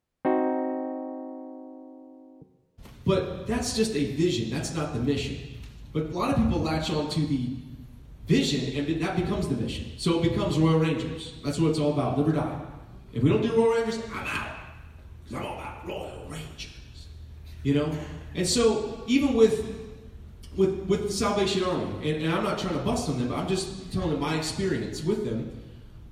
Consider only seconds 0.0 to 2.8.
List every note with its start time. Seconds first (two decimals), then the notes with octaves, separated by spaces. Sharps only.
0.25 C4 D#4 F#4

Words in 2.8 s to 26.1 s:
But that's just a vision, that's not the mission. But a lot of people latch on to the vision and that becomes the mission. So it becomes Royal Rangers. That's what it's all about, live or die. If we don't do Royal Rangers, I'm out. Because I'm all about Royal Rangers. You know? And so even with with, with the Salvation Army, and, and I'm not trying to bust on them, but I'm just telling them my experience with them.